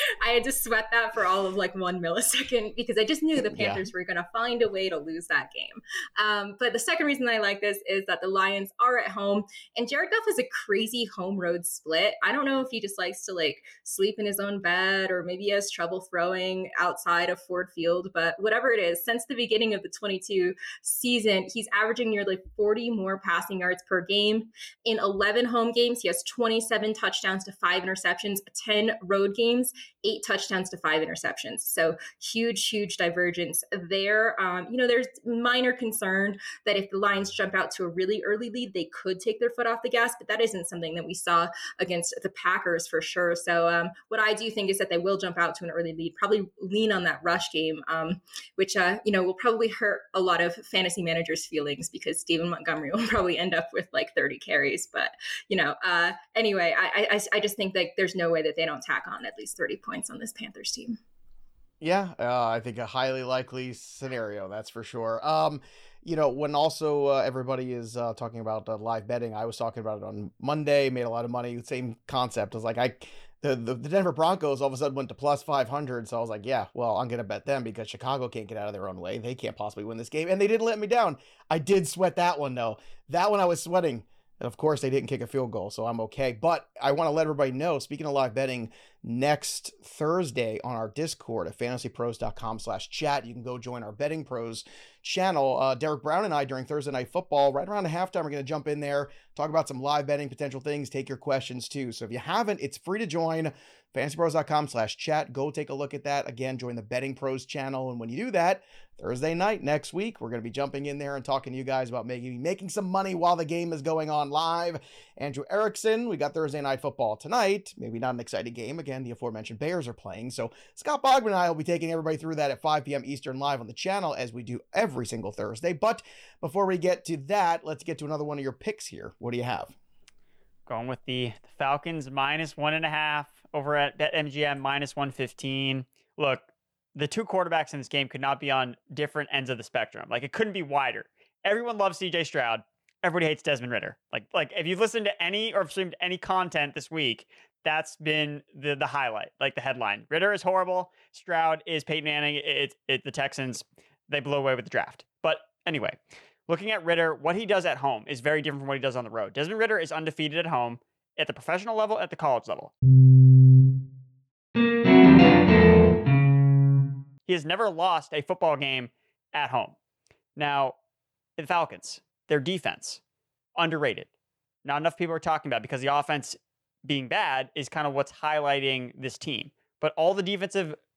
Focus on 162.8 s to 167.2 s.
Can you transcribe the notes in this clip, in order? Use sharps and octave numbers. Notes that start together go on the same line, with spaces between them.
C3
A#3
F#3 C4 E4 F#4
D#2 D#3 F3 G3 C4
F#2 F#3 D4 F4 B4 F5
E2 G#2 F3 A#3 E4 A4
C#3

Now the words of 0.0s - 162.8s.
I had to sweat that for all of like one millisecond because I just knew the Panthers yeah. were going to find a way to lose that game. Um, but the second reason I like this is that the Lions are at home and Jared Goff is a crazy home road split. I don't know if he just likes to like sleep in his own bed or maybe he has trouble throwing outside of Ford Field, but whatever it is, since the beginning of the 22 season, he's averaging nearly 40 more passing yards per game in 11 home home games, he has 27 touchdowns to five interceptions, 10 road games, eight touchdowns to five interceptions. So huge, huge divergence there. Um, you know, there's minor concern that if the Lions jump out to a really early lead, they could take their foot off the gas, but that isn't something that we saw against the Packers for sure. So um, what I do think is that they will jump out to an early lead, probably lean on that rush game, um, which, uh, you know, will probably hurt a lot of fantasy managers' feelings because Stephen Montgomery will probably end up with like 30 carries. But, you know, uh, anyway, I, I, I just think that there's no way that they don't tack on at least 30 points on this Panthers team. Yeah, uh, I think a highly likely scenario, that's for sure. Um, you know, when also uh, everybody is uh, talking about uh, live betting, I was talking about it on Monday, made a lot of money. Same concept. I was like, I, the, the, the Denver Broncos all of a sudden went to plus 500. So I was like, yeah, well, I'm going to bet them because Chicago can't get out of their own way. They can't possibly win this game. And they didn't let me down. I did sweat that one, though. That one I was sweating. And of course, they didn't kick a field goal, so I'm okay. But I want to let everybody know, speaking of live betting, next Thursday on our Discord at fantasypros.com slash chat, you can go join our betting pros channel. Uh, Derek Brown and I during Thursday Night Football, right around halftime, we're going to jump in there, talk about some live betting potential things, take your questions too. So if you haven't, it's free to join fantasypros.com slash chat. Go take a look at that. Again, join the Betting Pros channel. And when you do that, Thursday night next week, we're going to be jumping in there and talking to you guys about making making some money while the game is going on live. Andrew Erickson, we got Thursday night football tonight. Maybe not an exciting game. Again, the aforementioned Bears are playing. So Scott Bogman and I will be taking everybody through that at 5 p.m. Eastern live on the channel as we do every single Thursday. But before we get to that, let's get to another one of your picks here. What do you have? Going with the Falcons minus one and a half over at BetMGM minus 115. Look, the two quarterbacks in this game could not be on different ends of the spectrum. Like it couldn't be wider. Everyone loves CJ Stroud. Everybody hates Desmond Ridder. Like like if you've listened to any or streamed any content this week, that's been the the highlight, like the headline. Ridder is horrible. Stroud is Peyton Manning. It's it, it, the Texans. They blow away with the draft. But anyway, looking at Ridder, what he does at home is very different from what he does on the road. Desmond Ridder is undefeated at home at the professional level, at the college level.